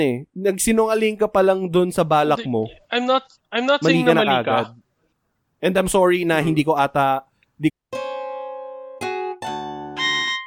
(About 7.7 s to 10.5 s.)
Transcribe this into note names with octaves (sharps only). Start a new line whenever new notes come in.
C#4 C5
F#4 G#4
D2 F#5 A5
C6 A#6